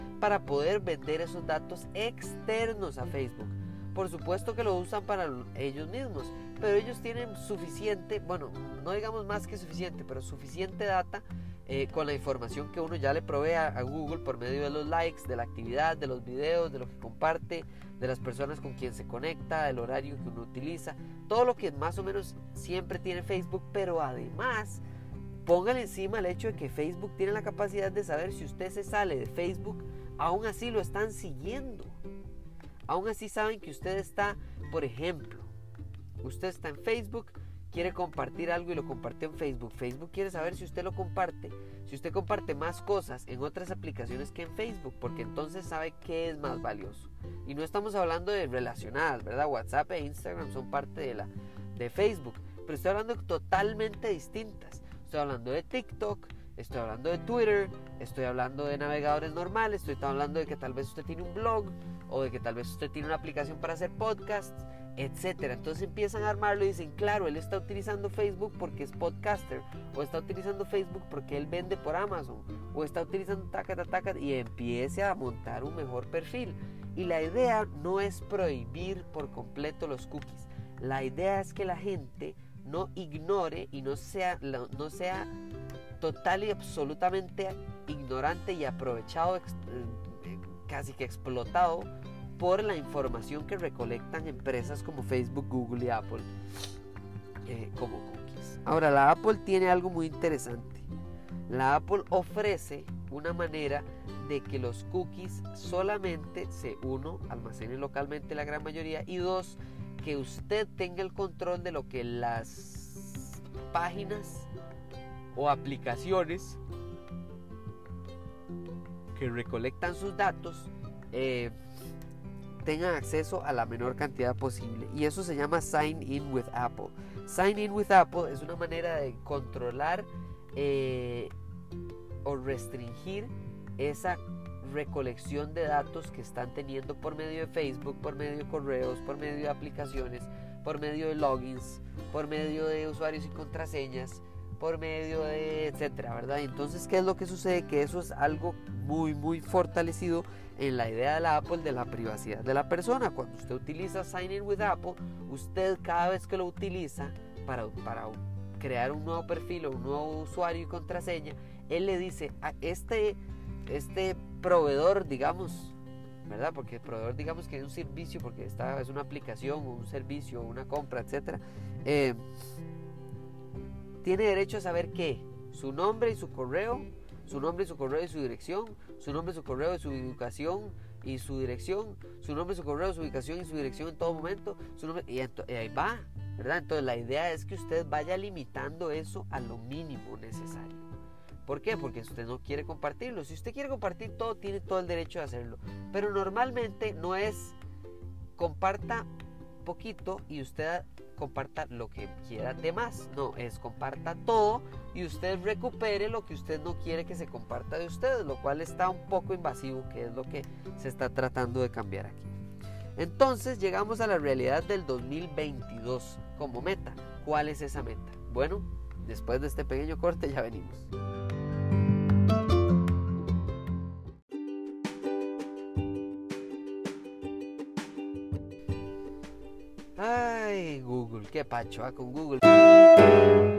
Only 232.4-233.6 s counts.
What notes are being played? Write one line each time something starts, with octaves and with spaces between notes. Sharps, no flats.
G3 E4 E5
G2 G#3 F#4 G4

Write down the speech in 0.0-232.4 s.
para poder vender esos datos externos a Facebook. Por supuesto que lo usan para ellos mismos, pero ellos tienen suficiente, bueno, no digamos más que suficiente, pero suficiente data eh, con la información que uno ya le provee a, Google por medio de los likes, de la actividad, de los videos, de lo que comparte, de las personas con quien se conecta, del horario que uno utiliza, todo lo que más o menos siempre tiene Facebook, pero además póngale encima el hecho de que Facebook tiene la capacidad de saber si usted se sale de Facebook, aún así lo están siguiendo. Aún así saben que usted está, por ejemplo, usted está en Facebook, quiere compartir algo y lo compartió en Facebook. Facebook quiere saber si usted lo comparte, si usted comparte más cosas en otras aplicaciones que en Facebook, porque entonces sabe qué es más valioso. Y no estamos hablando de relacionadas, ¿verdad? WhatsApp e Instagram son parte de la de Facebook, pero estoy hablando totalmente distintas. Estoy hablando de TikTok, estoy hablando de Twitter, estoy hablando de navegadores normales, estoy hablando de que tal vez usted tiene un blog o de que tal vez usted tiene una aplicación para hacer podcasts etcétera. Entonces empiezan a armarlo y dicen, claro, él está utilizando Facebook porque es podcaster, o está utilizando Facebook porque él vende por Amazon, o está utilizando taca, y empiece a montar un mejor perfil. Y la idea no es prohibir por completo los cookies. La idea es que la gente no ignore y no sea, no sea total y absolutamente ignorante y aprovechado, eh, casi que explotado por la información que recolectan empresas como Facebook, Google y Apple eh, como cookies. Ahora, la Apple tiene algo muy interesante. La Apple ofrece una manera de que los cookies solamente se uno almacenen localmente la gran mayoría y dos que usted tenga el control de lo que las páginas o aplicaciones que recolectan sus datos eh, tengan acceso a la menor cantidad posible. Y eso se llama Sign In with Apple. Sign In with Apple es una manera de controlar eh, o restringir esa recolección de datos que están teniendo por medio de Facebook, por medio de correos, por medio de aplicaciones, por medio de logins, por medio de usuarios y contraseñas, por medio de etcétera, ¿verdad? Entonces, ¿qué es lo que sucede? Que eso es algo muy, muy fortalecido en la idea de la Apple de la privacidad de la persona. Cuando usted utiliza Sign In with Apple, usted cada vez que lo utiliza para, para crear un nuevo perfil o un nuevo usuario y contraseña, él le dice a este, este proveedor, digamos, ¿verdad? Porque el proveedor, digamos que es un servicio, porque esta es una aplicación o un servicio o una compra, etcétera. Eh, tiene derecho a saber qué, su nombre y su correo, su nombre, su correo y su dirección, su nombre, su correo y su ubicación y su dirección, su nombre, su correo, su ubicación y su dirección en todo momento, su nombre, y, ahí va, ¿verdad? Entonces la idea es que usted vaya limitando eso a lo mínimo necesario. ¿Por qué? Porque usted no quiere compartirlo. Si usted quiere compartir todo, tiene todo el derecho de hacerlo. Pero normalmente no es comparta poquito y usted comparta lo que quiera de más. No, es comparta todo y usted recupere lo que usted no quiere que se comparta de usted, lo cual está un poco invasivo, que es lo que se está tratando de cambiar aquí. Entonces llegamos a la realidad del 2022 como meta. ¿Cuál es esa meta? Bueno, después de este pequeño corte ya venimos. Qué pacho con Google.